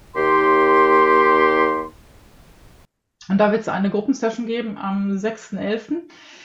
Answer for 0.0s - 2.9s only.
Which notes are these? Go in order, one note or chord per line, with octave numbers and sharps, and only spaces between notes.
D#2 G4 C6